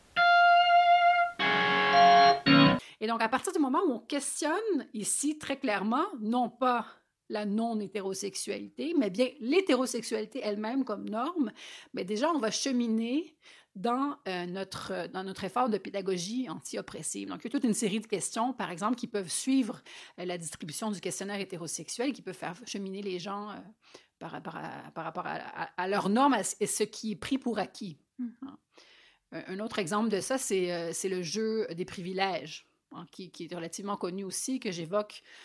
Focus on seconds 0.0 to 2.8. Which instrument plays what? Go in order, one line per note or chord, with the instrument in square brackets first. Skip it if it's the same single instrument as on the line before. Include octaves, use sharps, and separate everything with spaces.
[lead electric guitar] F5
F#4 G#4
[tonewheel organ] F5
[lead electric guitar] B1 [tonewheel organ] D#3 A#3 C#4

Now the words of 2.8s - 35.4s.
Et donc, à partir du moment où on questionne ici très clairement, non pas la non-hétérosexualité, mais bien l'hétérosexualité elle-même comme norme, mais déjà, on va cheminer dans, euh, notre, dans notre effort de pédagogie anti-oppressive. Donc, il y a toute une série de questions, par exemple, qui peuvent suivre euh, la distribution du questionnaire hétérosexuel, qui peuvent faire cheminer les gens euh, par, rapport à, par rapport à, leurs normes et ce qui est pris pour acquis. Mmh. Hein. Un autre exemple de ça, c'est le jeu des privilèges, hein, qui, qui, est relativement connu aussi, que j'évoque